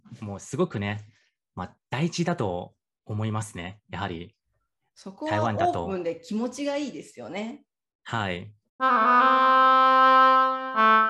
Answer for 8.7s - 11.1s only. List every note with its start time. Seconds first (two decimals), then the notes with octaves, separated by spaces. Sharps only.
8.81 C4
8.89 B3
8.97 A3
9.05 B3
9.21 C4
10.76 A3